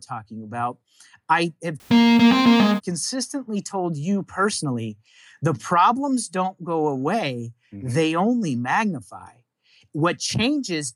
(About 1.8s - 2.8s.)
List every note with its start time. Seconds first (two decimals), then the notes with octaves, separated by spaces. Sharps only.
1.91 A#3
2.19 A#3
2.32 C4
2.46 A#3
2.60 G#3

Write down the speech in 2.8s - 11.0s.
consistently told you personally the problems don't go away, mm-hmm. they only magnify. What changes